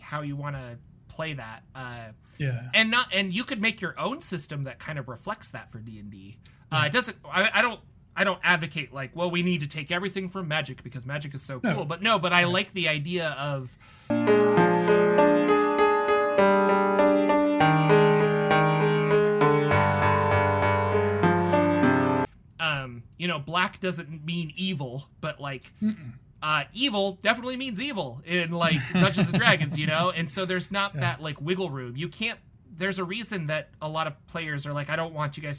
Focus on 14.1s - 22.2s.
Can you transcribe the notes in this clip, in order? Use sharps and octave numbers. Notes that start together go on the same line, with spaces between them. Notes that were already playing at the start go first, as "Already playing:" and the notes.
Already playing: A#2 D4
G#3
F3
G#3
D4
G#4
G#4
G#4
G3
G3
D4
D4
D#3
G#3
G#3
D#3
G#3
G#3
D3
G2
G2
G2
G2
G#3
F3
D4
C3